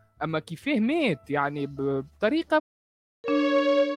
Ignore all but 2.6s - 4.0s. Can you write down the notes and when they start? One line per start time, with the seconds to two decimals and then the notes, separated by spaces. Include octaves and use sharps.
3.24 D4 A#4 C#5